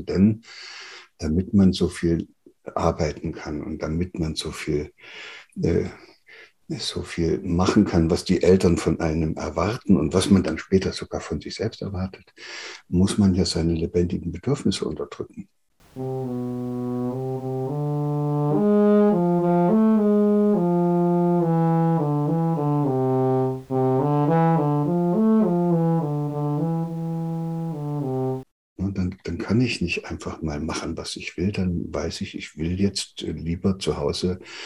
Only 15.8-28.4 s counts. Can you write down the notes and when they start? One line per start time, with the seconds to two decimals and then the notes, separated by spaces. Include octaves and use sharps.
15.96 C3
16.24 B2
17.11 C3
17.40 C3
17.68 D3
18.55 G#3
19.12 F3
19.41 F3
19.70 A3
19.97 G#3
20.55 F3
21.42 E3
21.99 D3
22.27 E3
22.56 D3
22.86 C3
23.71 C3
24.00 D3
24.28 E3
24.57 D3
24.86 F3
25.15 A3
25.44 F3
25.72 E3
26.00 D3
26.30 D3
26.58 E3
26.87 E3
27.73 D3
28.01 C3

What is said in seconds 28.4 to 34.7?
Und dann, dann kann ich nicht einfach mal machen, was ich will. Dann weiß ich, ich will jetzt lieber zu Hause